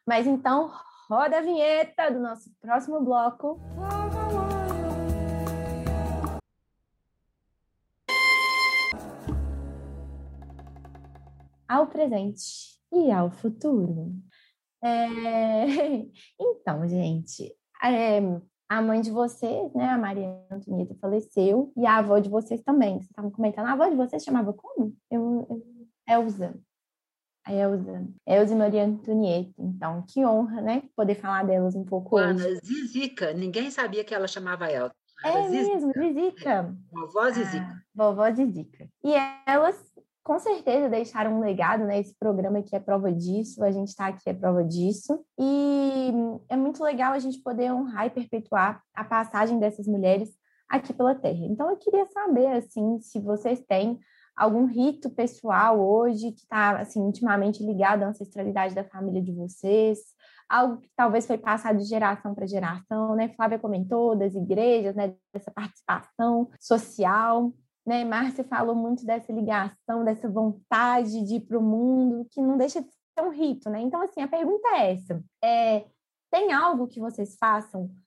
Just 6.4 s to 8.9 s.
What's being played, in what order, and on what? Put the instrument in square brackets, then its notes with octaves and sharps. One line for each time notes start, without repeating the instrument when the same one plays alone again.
[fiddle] C6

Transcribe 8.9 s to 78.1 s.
Ao presente e ao futuro. É... Então, gente, é... a mãe de vocês, né, a Maria Antonieta, faleceu, e a avó de vocês também. Vocês estavam comentando, a avó de vocês chamava como? Eu, eu... Elza a Elza, Elza e Maria Antonieta. Então, que honra, né? Poder falar delas um pouco Ana, hoje. Zizica, ninguém sabia que ela chamava Elza. É mesmo, Zizica. É, vovó Zizica. Ah, vovó Zizica. E elas, com certeza, deixaram um legado, né? Esse programa aqui é prova disso, a gente está aqui é prova disso. E é muito legal a gente poder honrar e perpetuar a passagem dessas mulheres aqui pela Terra. Então, eu queria saber, assim, se vocês têm algum rito pessoal hoje que está assim intimamente ligado à ancestralidade da família de vocês, algo que talvez foi passado de geração para geração, né? Flávia comentou das igrejas, né? Dessa participação social, né? Márcia falou muito dessa ligação, dessa vontade de ir para o mundo, que não deixa de ser um rito, né? Então, assim, a pergunta é essa: é, tem algo que vocês façam